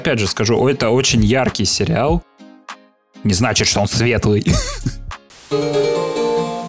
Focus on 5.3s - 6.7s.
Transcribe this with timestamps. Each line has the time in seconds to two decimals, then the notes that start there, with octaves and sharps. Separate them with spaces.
5.51 D3 G#4
5.62 A#4
5.74 G3 D4 G#4
5.83 A#4
5.95 F3
6.16 A#3 D4
6.37 F3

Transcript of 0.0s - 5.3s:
Опять же скажу, это очень яркий сериал. Не значит, что он светлый.